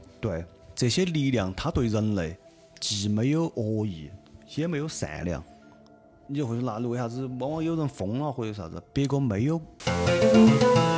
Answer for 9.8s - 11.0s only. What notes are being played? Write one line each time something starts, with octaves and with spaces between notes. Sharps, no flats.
F2
F3
A3
F4
C#3
B3
E3